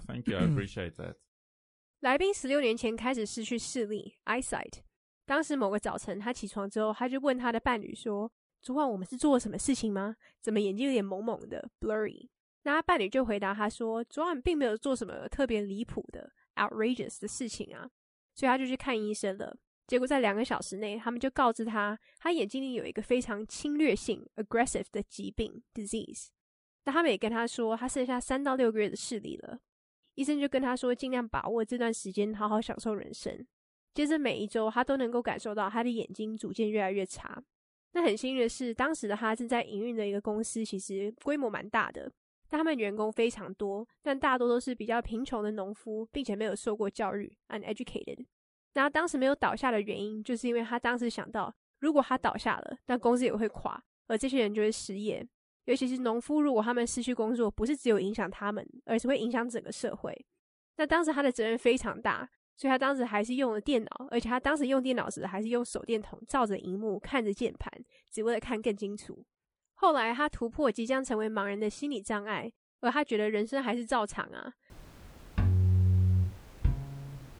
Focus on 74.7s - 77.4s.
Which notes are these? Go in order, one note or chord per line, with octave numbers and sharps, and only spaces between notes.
F#2
C#3